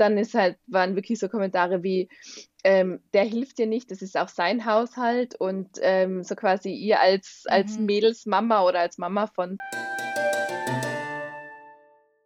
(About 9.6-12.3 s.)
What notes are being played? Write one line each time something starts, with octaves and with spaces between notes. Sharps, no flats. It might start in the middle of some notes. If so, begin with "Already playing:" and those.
Already playing: G5
E4
E4
D4
E4
F3 A5
C3
D3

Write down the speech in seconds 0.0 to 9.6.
dann ist halt, waren wirklich so Kommentare wie, ähm, der hilft dir nicht, das ist auch sein Haushalt und ähm, so quasi ihr als, als mhm. Mädelsmama oder als Mama von